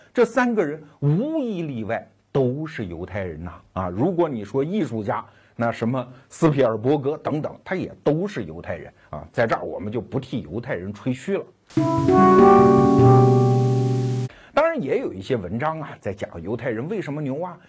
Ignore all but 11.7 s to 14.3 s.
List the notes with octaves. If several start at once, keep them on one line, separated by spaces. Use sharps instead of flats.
C#3 E4
C#3
F#4
G3
A#3 G4
C#3
C#3
B2 G4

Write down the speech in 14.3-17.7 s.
当然也有一些文章啊，在讲犹太人为什么牛啊？